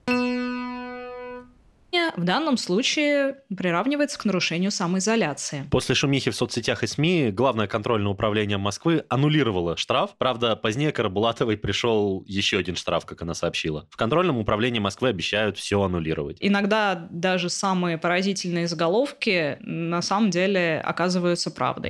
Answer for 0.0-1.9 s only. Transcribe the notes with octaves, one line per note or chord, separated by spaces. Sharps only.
B3 E7